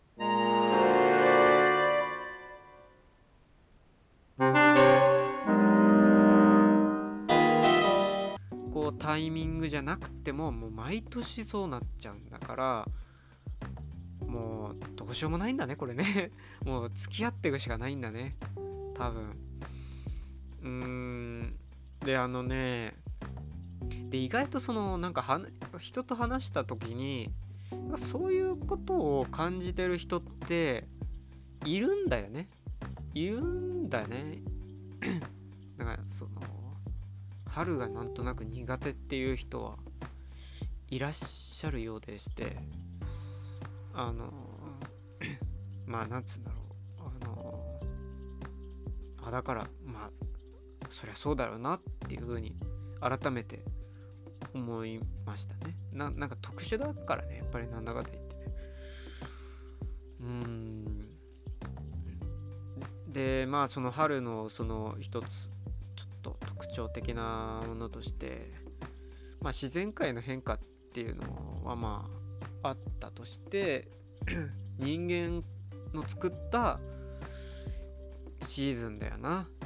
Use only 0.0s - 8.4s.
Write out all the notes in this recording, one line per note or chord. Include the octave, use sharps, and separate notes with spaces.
A#2 G#3 A#5
D3 F#4 C5
D5 B5 D6
C3
D4
C3 C#5
G2 D#3 F#3 G#3 B3 D#4
D#3 A#3 D#4 F4 G#4 B4
F4 G4 D#5 E5 F#5 C6
G3 D#5